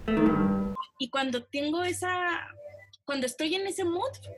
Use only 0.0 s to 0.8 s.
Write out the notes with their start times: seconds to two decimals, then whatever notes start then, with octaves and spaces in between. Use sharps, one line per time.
0.08 A3
0.17 D#3
0.26 G2